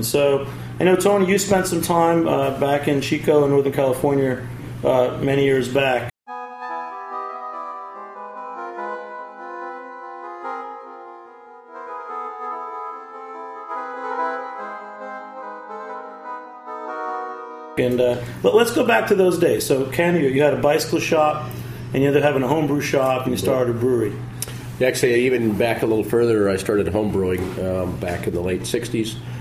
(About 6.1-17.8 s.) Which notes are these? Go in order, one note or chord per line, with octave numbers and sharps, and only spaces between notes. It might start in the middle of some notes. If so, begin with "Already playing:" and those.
B3 G#5
B3
A5
E4 G#5
G4
B3 D#5
B3 E5
D#5
E4 D5
G4
G#3 C5
G#3 B4
C4 B4
F4 A#4
G#3 B4
G#3
C4
F4
C4
C4
F4
G#4
C4 A#4
C4
F4
G#4
B3
B3
E4
C5
G#4 B4
A#4
B3 A4
B3
G#4
E4 A4
G#4
C4
C4
E4
G#4
A#4
C4 B4
C4 G#4
A4
A#4
E4 B4
G#4
G#3 C5
G#3
C4 C5
D#4
C5
G#3 B4
G#3
A4
C4 C5
B4
A#4
D#4
B3 B4
B3
D#4 A4
F#4 A#4
B3
B3
D#4